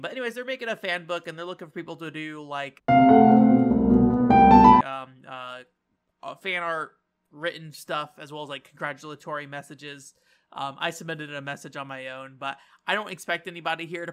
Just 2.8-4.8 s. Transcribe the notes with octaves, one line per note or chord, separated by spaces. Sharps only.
C3 F5
A3 F#5
C4
B2
C2
B2
B3
C2 G5
B2 A5
B5